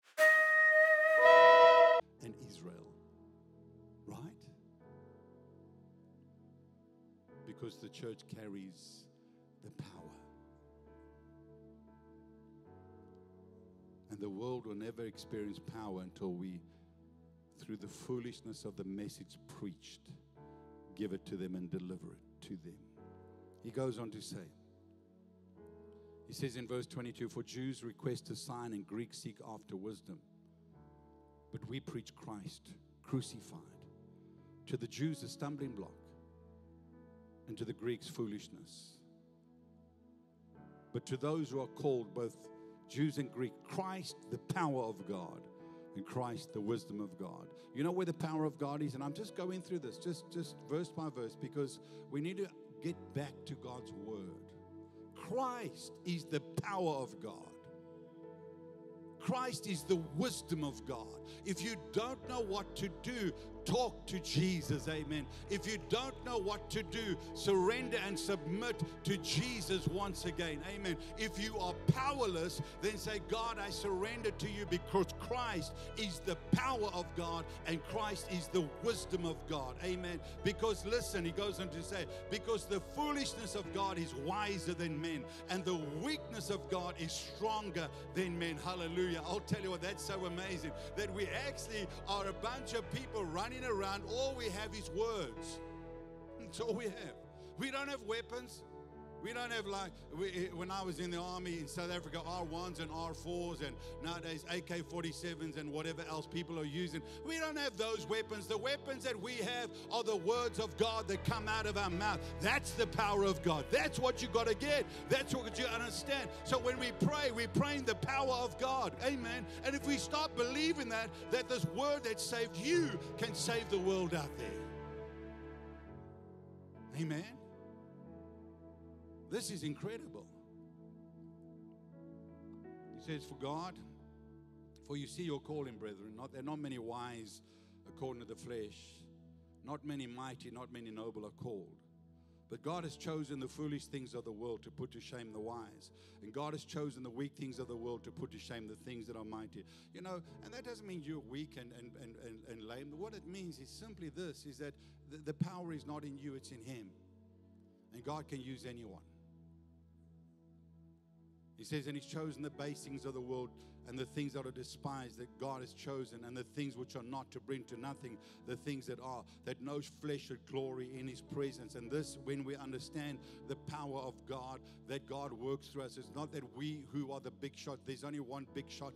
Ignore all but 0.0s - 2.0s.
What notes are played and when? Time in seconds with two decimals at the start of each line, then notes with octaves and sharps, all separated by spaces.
0.18 D#5
1.19 B4 E5